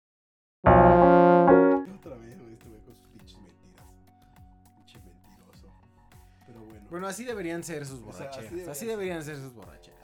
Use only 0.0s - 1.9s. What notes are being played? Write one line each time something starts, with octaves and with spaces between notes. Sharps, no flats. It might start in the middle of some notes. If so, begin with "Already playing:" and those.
B1 F3
C#4
C#4 F#4 A#4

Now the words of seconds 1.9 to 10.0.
Y otra vez, güey, este güey con sus pinches mentiras. Pinche mentiroso. Pero bueno. Bueno, así deberían ser sus O sea, así borracheras. deberían así ser. deberían ser sus borracheras.